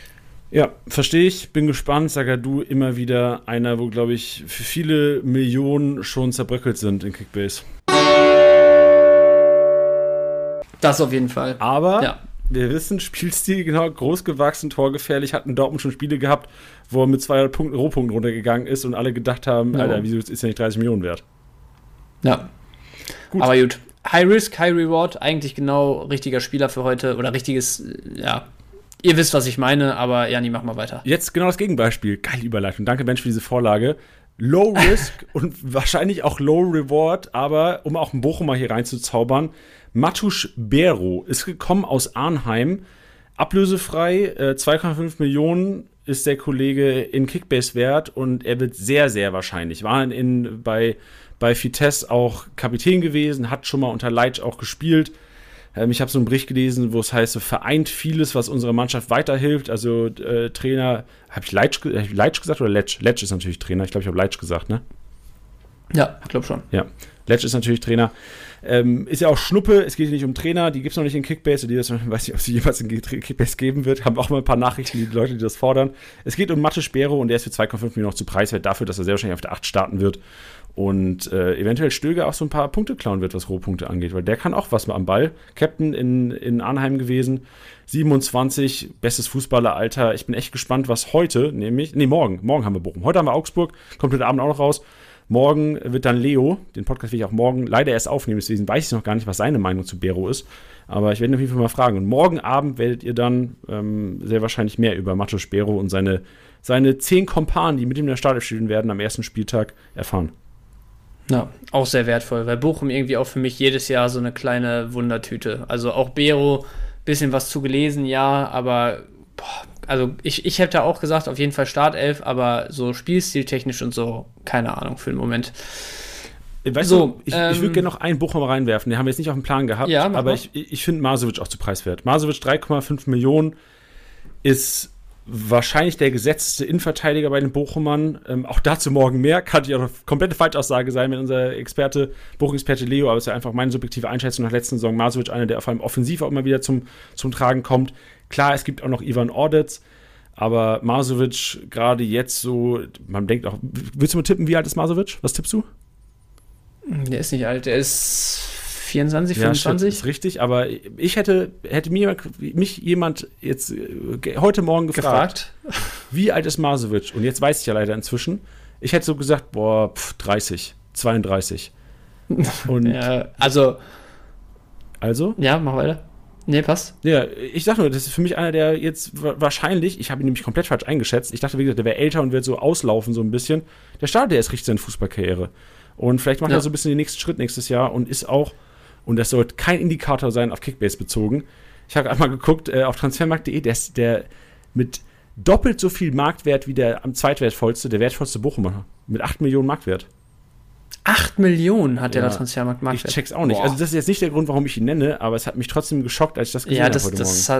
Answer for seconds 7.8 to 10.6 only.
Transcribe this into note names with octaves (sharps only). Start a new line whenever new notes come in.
D3 F#4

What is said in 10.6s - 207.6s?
Das auf jeden Fall. Aber ja. wir wissen, Spielstil, genau, groß gewachsen, torgefährlich, hat in Dortmund schon Spiele gehabt, wo er mit 200 Punkten, Rohpunkten runtergegangen ist und alle gedacht haben, ja. Alter, wieso ist er nicht 30 Millionen wert? Ja. Gut. Aber gut. High Risk, High Reward, eigentlich genau richtiger Spieler für heute oder richtiges, ja, Ihr wisst, was ich meine, aber Jani, mach mal weiter. Jetzt genau das Gegenbeispiel. Geile Überleitung. Danke, Mensch, für diese Vorlage. Low Risk und wahrscheinlich auch Low Reward, aber um auch einen Bochumer hier reinzuzaubern, Matusch Bero ist gekommen aus Arnheim. Ablösefrei, äh, 2,5 Millionen ist der Kollege in Kickbase wert und er wird sehr, sehr wahrscheinlich. War in, bei, bei Vitesse auch Kapitän gewesen, hat schon mal unter Leitch auch gespielt. Ähm, ich habe so einen Bericht gelesen, wo es heißt, so vereint vieles, was unserer Mannschaft weiterhilft. Also äh, Trainer, habe ich Leitsch, äh, Leitsch gesagt oder Letsch? Letsch ist natürlich Trainer. Ich glaube, ich habe Leitsch gesagt, ne? Ja, ich glaube schon. Ja. Letsch ist natürlich Trainer. Ähm, ist ja auch Schnuppe, es geht hier nicht um Trainer, die gibt es noch nicht in Kickbase, die das, ich weiß nicht, ob sie jemals in Kickbase geben wird, haben auch mal ein paar Nachrichten, die Leute, die das fordern. Es geht um Mathe Spero und der ist für 2,5 Millionen noch zu preiswert dafür, dass er sehr wahrscheinlich auf der 8 starten wird und äh, eventuell Stöger auch so ein paar Punkte klauen wird, was Rohpunkte angeht, weil der kann auch was am Ball. Captain in, in Arnheim gewesen, 27, bestes Fußballeralter. Ich bin echt gespannt, was heute, nämlich, nee, morgen, morgen haben wir Bochum. Heute haben wir Augsburg, kommt heute Abend auch noch raus. Morgen wird dann Leo, den Podcast will ich auch morgen leider erst aufnehmen, deswegen weiß ich noch gar nicht, was seine Meinung zu Bero ist. Aber ich werde ihn auf jeden Fall mal fragen. Und morgen Abend werdet ihr dann ähm, sehr wahrscheinlich mehr über Macho Spero und seine, seine zehn Kompanen, die mit ihm in der Startelf spielen werden, am ersten Spieltag erfahren. Ja, auch sehr wertvoll, weil Bochum irgendwie auch für mich jedes Jahr so eine kleine Wundertüte. Also auch Bero, bisschen was zu gelesen, ja, aber boah, also ich, ich hätte auch gesagt, auf jeden Fall Startelf, aber so spielstiltechnisch und so, keine Ahnung für den Moment. Weißt so, du, ich, ähm, ich würde gerne noch einen Bochum reinwerfen, den haben wir jetzt nicht auf dem Plan gehabt, ja, aber mal. ich, ich finde Masovic auch zu preiswert. Masovic 3,5 Millionen ist wahrscheinlich der gesetzte Innenverteidiger bei den Bochumern. Ähm, auch dazu morgen mehr. Kann ja eine komplette Falschaussage sein, wenn unser Experte, Bochum-Experte Leo, aber es ist ja einfach meine subjektive Einschätzung nach letzten Saison. Masovic, einer, der vor allem offensiv auch immer wieder zum, zum Tragen kommt. Klar, es gibt auch noch Ivan Ordetz, aber Masovic gerade jetzt so, man denkt auch, willst du mal tippen, wie alt ist Masovic? Was tippst du? Der ist nicht alt, der ist 24, 25? Ja, ist richtig, aber ich hätte, hätte mir, mich jemand jetzt äh, heute Morgen gefragt, gefragt, wie alt ist Masovic? Und jetzt weiß ich ja leider inzwischen. Ich hätte so gesagt, boah, pf, 30, 32. Und ja, also. Also? Ja, mach weiter. Nee, passt. Ja, ich sag nur, das ist für mich einer, der jetzt wahrscheinlich, ich habe ihn nämlich komplett falsch eingeschätzt. Ich dachte, wie gesagt, der wäre älter und wird so auslaufen, so ein bisschen. Der startet erst richtig seine Fußballkarriere. Und vielleicht macht ja. er so ein bisschen den nächsten Schritt nächstes Jahr und ist auch und das sollte kein Indikator sein auf Kickbase bezogen. Ich habe einmal geguckt äh, auf transfermarkt.de, der, der mit doppelt so viel Marktwert wie der am zweitwertvollste, der wertvollste Bochumer, mit 8 Millionen Marktwert. 8 Millionen hat ja, der Transfermarkt Marktwert. Ich check's auch nicht. Boah. Also das ist jetzt nicht der Grund, warum ich ihn nenne, aber es hat mich trotzdem geschockt, als ich das gesehen ja, das, habe heute das, Morgen.